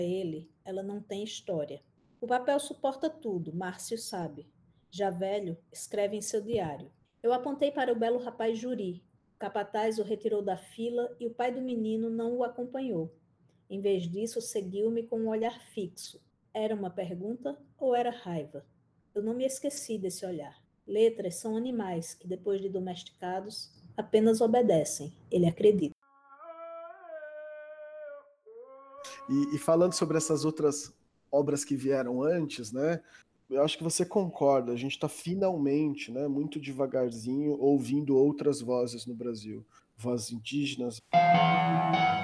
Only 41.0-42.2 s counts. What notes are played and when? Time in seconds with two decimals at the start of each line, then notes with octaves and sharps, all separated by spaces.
41.13 E3 F5
41.34 E3 F#5
41.54 E3
41.74 E3
41.93 G2 F#5